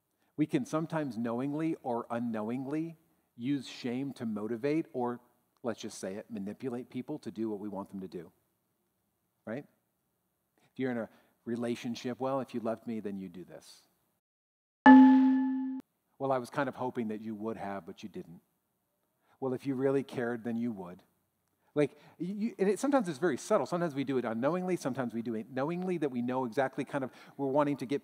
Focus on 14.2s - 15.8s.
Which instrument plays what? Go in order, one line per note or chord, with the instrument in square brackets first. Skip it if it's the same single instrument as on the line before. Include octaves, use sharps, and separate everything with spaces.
[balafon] C4